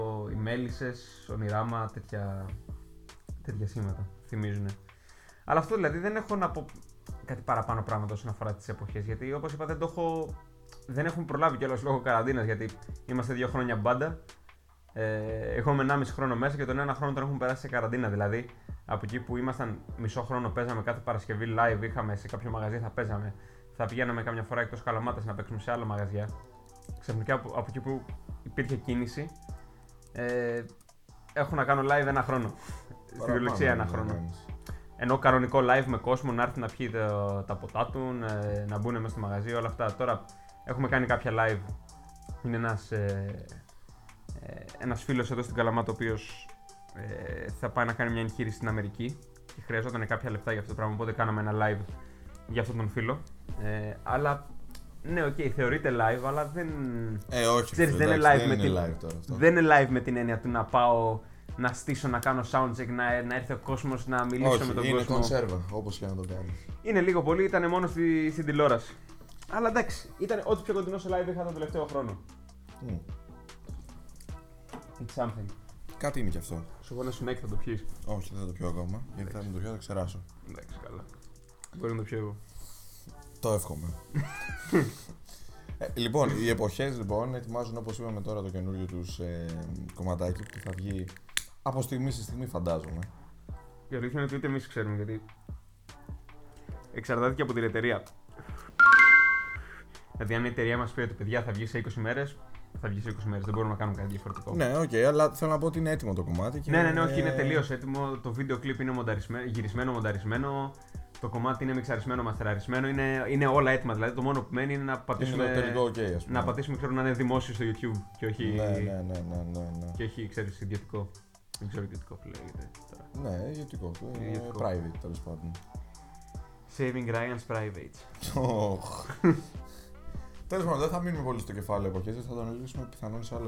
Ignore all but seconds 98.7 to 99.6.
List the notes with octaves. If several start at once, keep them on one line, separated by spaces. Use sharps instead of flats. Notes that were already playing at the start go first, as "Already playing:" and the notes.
F6
C#6
G6
C7